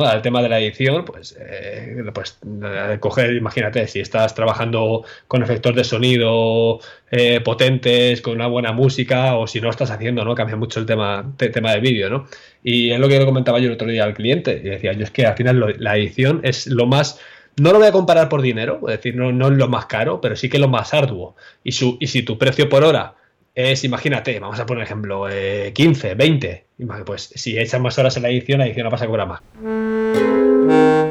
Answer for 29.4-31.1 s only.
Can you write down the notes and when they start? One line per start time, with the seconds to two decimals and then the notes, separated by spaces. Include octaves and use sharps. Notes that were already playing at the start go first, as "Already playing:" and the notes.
29.57 A3
30.14 C4 G#4 B4
30.65 D#3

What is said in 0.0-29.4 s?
al tema de la edición, pues, eh, pues eh, coger, imagínate, si estás trabajando con efectos de sonido potentes, con una buena música, o si no estás haciendo, ¿no? Cambia mucho el tema, tema de vídeo, ¿no? Y es lo que le comentaba yo el otro día al cliente, y decía, yo es que al final la edición es lo más no lo voy a comparar por dinero, es decir, no, no es lo más caro, pero sí que es lo más arduo. Y, su, y si tu precio por hora es, imagínate, vamos a poner ejemplo, 15, 20. Pues si echas más horas en la edición, la edición la vas a cobrar más